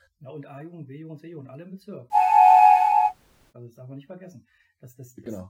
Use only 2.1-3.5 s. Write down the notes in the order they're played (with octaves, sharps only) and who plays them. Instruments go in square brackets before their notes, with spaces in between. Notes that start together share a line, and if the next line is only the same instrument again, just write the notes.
[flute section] F#5 G#5 A5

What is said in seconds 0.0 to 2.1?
Ja, und A-Jugend, B-Jugend, C-Jugend, alle im Bezirk.